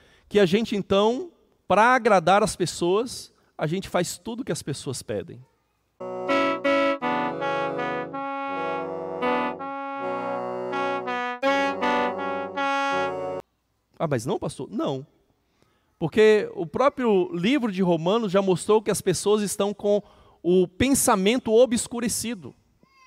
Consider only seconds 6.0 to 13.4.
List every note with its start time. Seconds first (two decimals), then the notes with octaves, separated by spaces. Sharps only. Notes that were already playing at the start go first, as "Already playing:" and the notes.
Already playing: B2 F#3
6.28 C#4 E4
6.65 C#4 E4
7.02 F#2 C#3 E3 B3 D4
7.39 C#4
7.76 B3
8.12 C#4
8.49 F#2
8.54 E3
9.22 B3 D4
9.60 C#4
9.96 B2 F#3
10.70 C#4
11.07 B3
11.43 G2 F#3 C#4
11.80 B3 D4
12.17 C#4
12.54 C#4
12.90 F#2 D3 F#3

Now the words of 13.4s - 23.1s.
Ah, mas não, pastor? Não. Porque o próprio livro de Romanos já mostrou que as pessoas estão com o pensamento obscurecido,